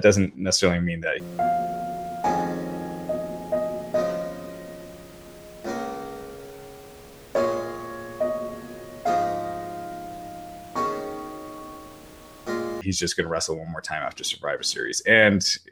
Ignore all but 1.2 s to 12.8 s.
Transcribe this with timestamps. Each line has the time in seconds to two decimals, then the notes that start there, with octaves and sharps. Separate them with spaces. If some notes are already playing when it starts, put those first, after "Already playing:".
Already playing: F2 F3 C#4
1.39 F5
2.24 F2 D#3 G#3 C#4 G#5
3.09 D#5
3.52 D#5
3.94 C#3 F3 G#3 D#5
5.65 C#2 C#3 A#3
7.35 A#2 G#3 F4 G#4 C#5
8.20 D#5
9.05 G#2 F3 G#3 D#4 G#4 F5
10.75 D#3 C#4 G#4 C#6
12.47 A#2 G#3 F4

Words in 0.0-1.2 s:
doesn't necessarily mean that